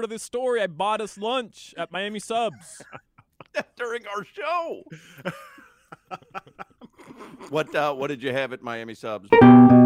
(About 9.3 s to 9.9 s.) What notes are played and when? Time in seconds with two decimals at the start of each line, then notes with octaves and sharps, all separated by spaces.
9.33 A#4
9.41 B2 G4
9.70 B2